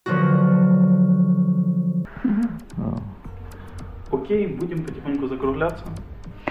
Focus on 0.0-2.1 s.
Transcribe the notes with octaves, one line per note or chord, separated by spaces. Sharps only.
D3 F3 F#3 B3 F#4